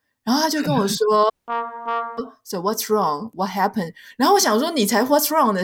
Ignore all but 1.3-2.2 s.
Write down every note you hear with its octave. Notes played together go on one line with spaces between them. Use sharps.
A#3
A#3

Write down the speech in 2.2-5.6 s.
：“So what's wrong? What happened?” 然后我想说：“你才 what's wrong 呢？